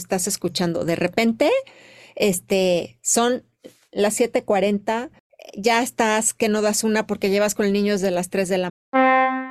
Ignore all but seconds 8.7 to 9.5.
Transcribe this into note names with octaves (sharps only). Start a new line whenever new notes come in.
C4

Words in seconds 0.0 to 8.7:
estás escuchando, de repente, este, son las 7:40, ya estás que no das una porque llevas con el niño desde las 3 de la